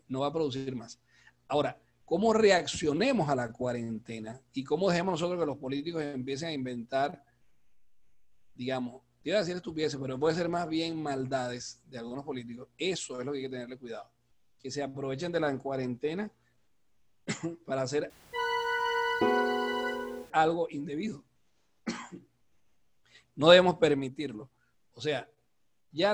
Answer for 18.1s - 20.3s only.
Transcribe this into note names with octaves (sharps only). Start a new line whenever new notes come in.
A#4 B5 F#6
B3 F#4 G#4 A#4 C5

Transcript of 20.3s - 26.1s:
algo indebido. No debemos permitirlo. O sea, ya